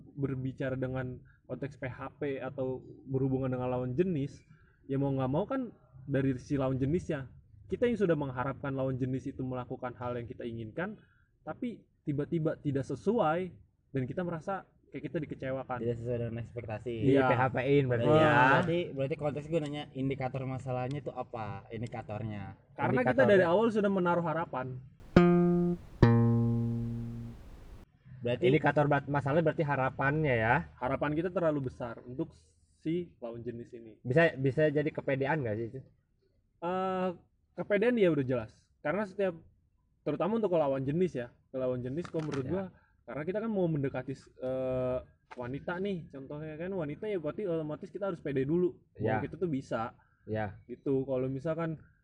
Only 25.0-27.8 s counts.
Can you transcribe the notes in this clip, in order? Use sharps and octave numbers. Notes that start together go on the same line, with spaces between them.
F3
A#2